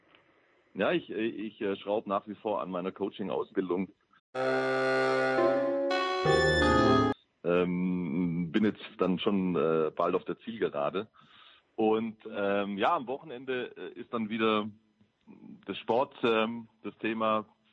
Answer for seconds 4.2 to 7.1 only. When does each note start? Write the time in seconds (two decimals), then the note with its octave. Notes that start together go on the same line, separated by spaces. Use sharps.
4.35 C3
5.38 C#4 F4
5.91 F#4
6.25 D#2 D#3 F3 G4 A6
6.62 A2 C3 D4 G#4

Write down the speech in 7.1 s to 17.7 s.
Ähm, bin jetzt dann schon äh, bald auf der Zielgerade. Und ähm, ja, am Wochenende äh, ist dann wieder das Sport ähm, das Thema.